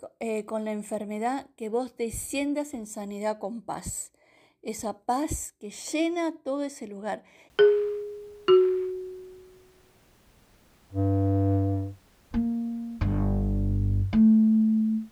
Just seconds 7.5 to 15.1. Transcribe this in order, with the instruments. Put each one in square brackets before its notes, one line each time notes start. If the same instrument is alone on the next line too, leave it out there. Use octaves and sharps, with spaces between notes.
[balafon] G#4
F#4
[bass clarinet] G2
[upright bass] A#3
G1 G2
A3